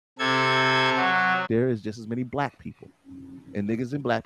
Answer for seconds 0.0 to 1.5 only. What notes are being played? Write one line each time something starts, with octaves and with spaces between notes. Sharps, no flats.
C3 A4 G#6
F#3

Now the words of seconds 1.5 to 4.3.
there is just as many black people and niggas and black